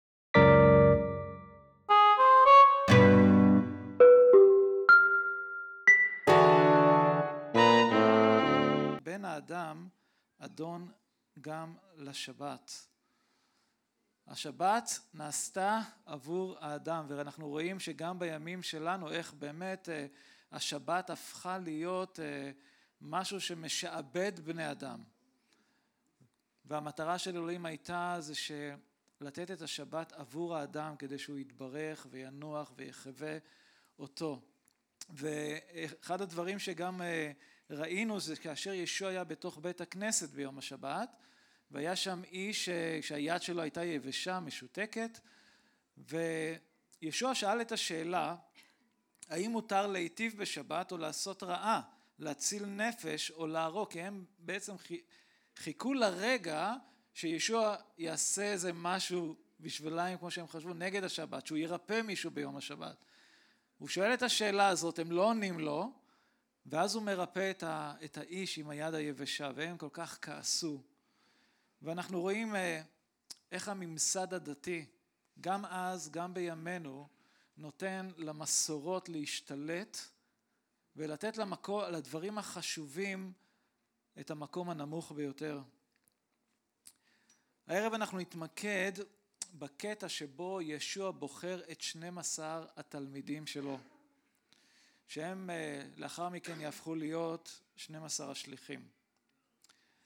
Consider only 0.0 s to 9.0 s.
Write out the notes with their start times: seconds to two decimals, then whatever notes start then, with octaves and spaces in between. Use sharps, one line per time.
0.34 C#2 F#2 A#4 D5 D6 B6
1.89 G#4
2.18 C5
2.46 C#5
2.88 G2 B2 B4
4.00 B4
4.33 G4
4.89 F6
5.87 B6
6.27 D3 E3 D4 F#4 G#4
7.54 A#2 B4 A#5
7.91 A2 C4
8.42 D2